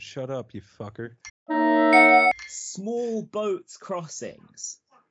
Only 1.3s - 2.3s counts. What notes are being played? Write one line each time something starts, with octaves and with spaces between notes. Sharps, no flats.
A#3 D#4 C#5 E5
F#5 C#7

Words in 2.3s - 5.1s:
Small boats crossings.